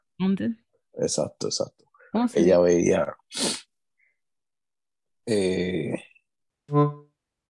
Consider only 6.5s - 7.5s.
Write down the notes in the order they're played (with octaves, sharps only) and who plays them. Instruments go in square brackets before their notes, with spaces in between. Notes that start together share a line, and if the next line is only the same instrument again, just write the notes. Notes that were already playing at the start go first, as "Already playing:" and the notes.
[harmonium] D3